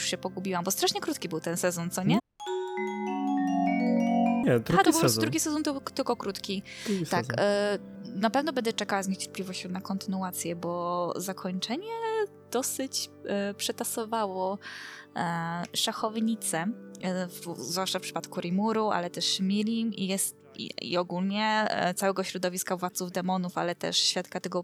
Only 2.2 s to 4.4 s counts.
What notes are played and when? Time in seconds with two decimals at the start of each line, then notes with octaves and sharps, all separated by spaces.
2.40 G#5
2.46 F#4 A#5
2.68 A#5
2.77 G#3
2.87 G#5
3.07 C#4 F#5
3.27 G#5
3.37 F#3
3.47 F5
3.66 A#3 D#5
3.80 B4
3.87 C#5
3.96 A#3 F5
4.07 F#5
4.26 B3 A#5